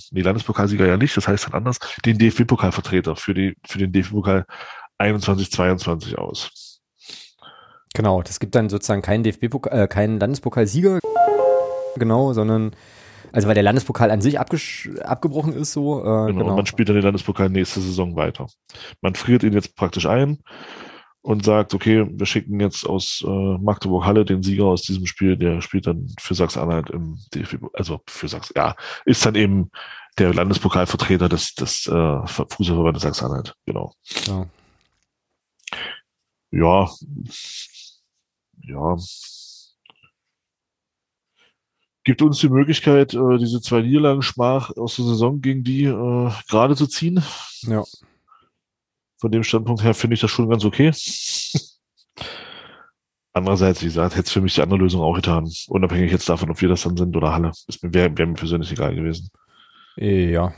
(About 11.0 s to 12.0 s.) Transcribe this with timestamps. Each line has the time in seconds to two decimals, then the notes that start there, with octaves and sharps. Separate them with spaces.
11.04 A4
11.16 F5
11.27 G#4
11.39 C5